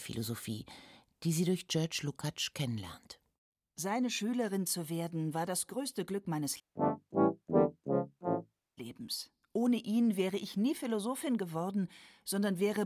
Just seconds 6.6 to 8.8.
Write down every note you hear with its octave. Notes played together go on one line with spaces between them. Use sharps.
G1 F2 D3 A3 D4
A2 E3 G3 C#4 E4
E2 D3 G3 A#3
C#2 C#3 F3
A1 A2 F3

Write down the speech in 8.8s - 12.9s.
Lebens. Ohne ihn wäre ich nie Philosophin geworden, sondern wäre